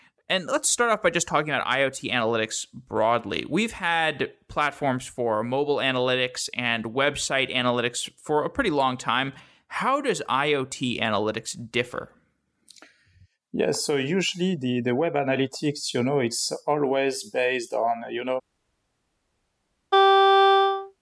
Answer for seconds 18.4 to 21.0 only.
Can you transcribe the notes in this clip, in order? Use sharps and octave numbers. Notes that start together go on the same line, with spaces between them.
G4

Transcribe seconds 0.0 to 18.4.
And let's start off by just talking about IoT analytics broadly. We've had platforms for mobile analytics and website analytics for a pretty long time. How does IoT analytics differ? Yes, so usually the, the web analytics, you know, it's always based on, you know,